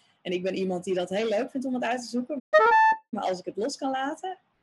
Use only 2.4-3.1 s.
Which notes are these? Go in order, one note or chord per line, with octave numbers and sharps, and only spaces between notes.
D#5
A4
A#4
A5